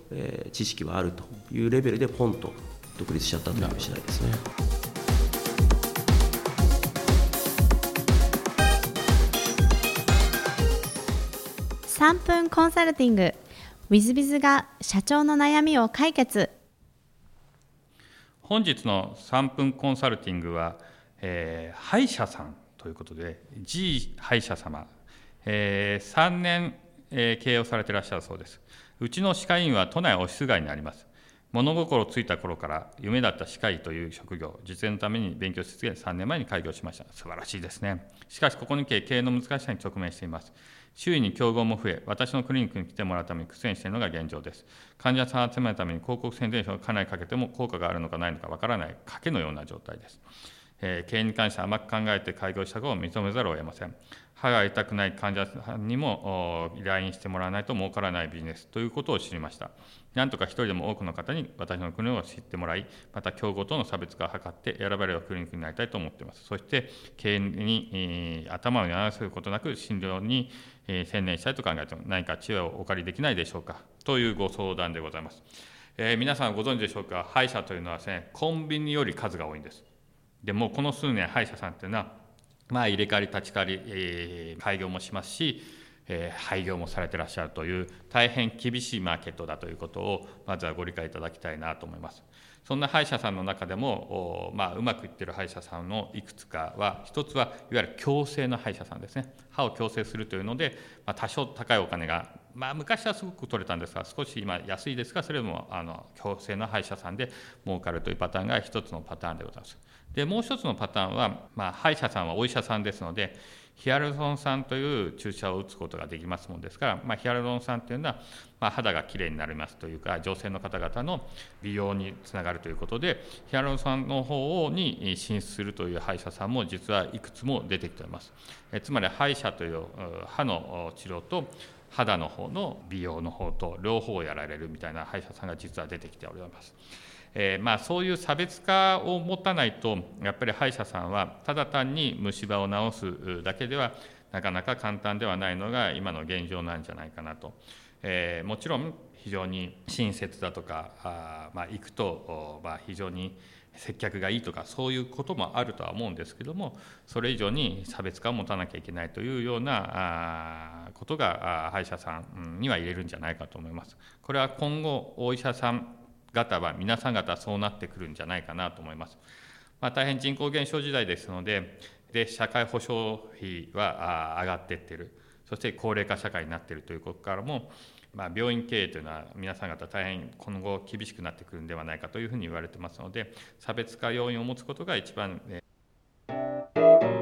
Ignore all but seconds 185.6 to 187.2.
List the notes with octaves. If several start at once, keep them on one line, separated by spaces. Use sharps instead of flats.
C3 D4
E3 D4 E4 G#4 A#4
A#2 C#3 F#3 G3